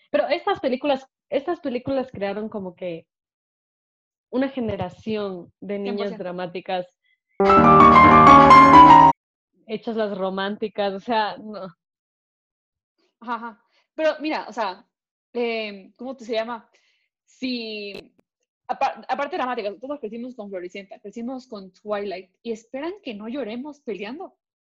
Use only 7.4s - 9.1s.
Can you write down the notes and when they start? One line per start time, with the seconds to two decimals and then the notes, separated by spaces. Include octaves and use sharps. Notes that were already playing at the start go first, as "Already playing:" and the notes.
Already playing: G3
7.50 E6
7.57 D#2
7.64 D6
7.80 D#2 C#6
7.95 C6
8.04 D#2
8.11 D6
8.27 C#4 C#6
8.50 C#4 C6
8.73 D#3 B5
8.90 A#5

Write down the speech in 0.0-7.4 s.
Pero estas películas, estas películas crearon como que una generación de niñas dramáticas,